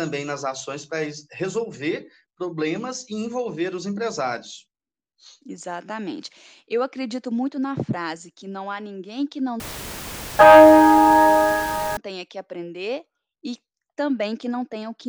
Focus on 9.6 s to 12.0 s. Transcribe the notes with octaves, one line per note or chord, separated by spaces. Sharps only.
D#4 G#4 D#5 G#5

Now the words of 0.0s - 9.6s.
também nas ações para resolver problemas e envolver os empresários. Exatamente. Eu acredito muito na frase que não há ninguém que não